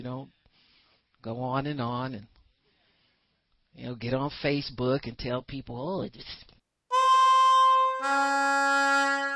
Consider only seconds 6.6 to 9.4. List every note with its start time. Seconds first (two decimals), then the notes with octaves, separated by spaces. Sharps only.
6.93 C5
8.02 C#4